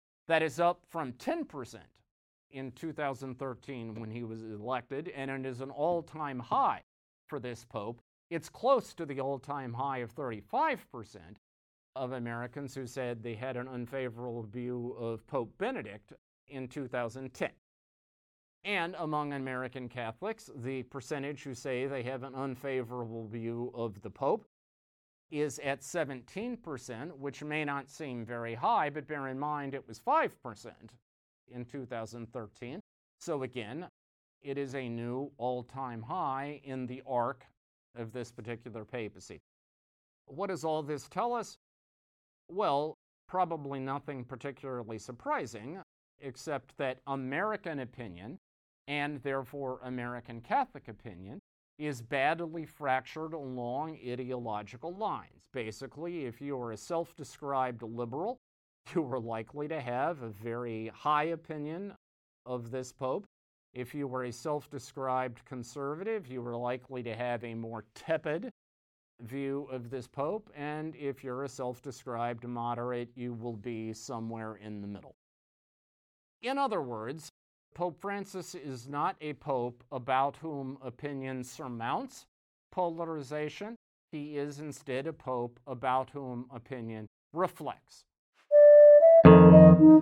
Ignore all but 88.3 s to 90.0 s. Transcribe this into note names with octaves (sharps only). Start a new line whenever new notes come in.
D5
E5
F2 D#3 A4
D#5
D#4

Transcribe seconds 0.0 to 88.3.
That is up from 10% in 2013 when he was elected, and it is an all time high for this Pope. It's close to the all time high of 35% of Americans who said they had an unfavorable view of Pope Benedict in 2010. And among American Catholics, the percentage who say they have an unfavorable view of the Pope is at 17%, which may not seem very high, but bear in mind it was 5% in 2013. So again, it is a new all time high in the arc of this particular papacy. What does all this tell us? Well, probably nothing particularly surprising, except that American opinion, and therefore American Catholic opinion, is badly fractured along ideological lines. Basically, if you are a self described liberal, you are likely to have a very high opinion of this Pope. If you were a self described conservative, you are likely to have a more tepid view of this Pope, and if you're a self described moderate, you will be somewhere in the middle. In other words, Pope Francis is not a pope about whom opinion surmounts polarization. He is instead a pope about whom opinion reflects